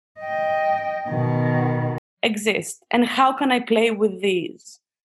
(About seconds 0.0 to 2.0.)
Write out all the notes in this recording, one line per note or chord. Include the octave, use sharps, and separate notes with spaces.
D#5 G5
B2 D#3